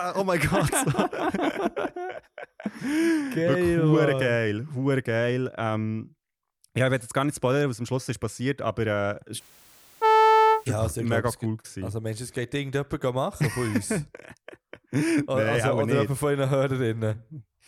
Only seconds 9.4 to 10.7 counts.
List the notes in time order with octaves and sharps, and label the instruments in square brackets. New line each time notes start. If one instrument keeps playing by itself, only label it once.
[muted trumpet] A4